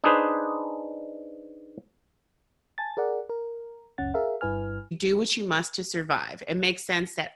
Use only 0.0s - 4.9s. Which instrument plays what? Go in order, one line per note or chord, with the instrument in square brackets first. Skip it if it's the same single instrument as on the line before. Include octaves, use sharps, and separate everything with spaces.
[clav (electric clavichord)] D4 D#4 G#4 B4 C5
[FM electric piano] G#5 A5 A6
G#4 A#4 D5 F#5
A#4
G1 C#2 F#2 C#4 F#5 A6
G#4 A#4 E5 F5
G1 G2 E4 B4 G#5 F6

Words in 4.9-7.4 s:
do what you must to survive. It makes sense that